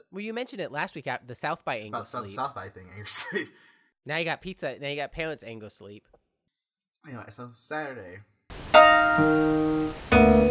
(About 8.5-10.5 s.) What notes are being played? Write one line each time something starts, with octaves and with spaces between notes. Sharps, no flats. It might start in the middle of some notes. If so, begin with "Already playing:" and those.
D#4 F5 A#5
D#3
D2 A#3 B3 D#7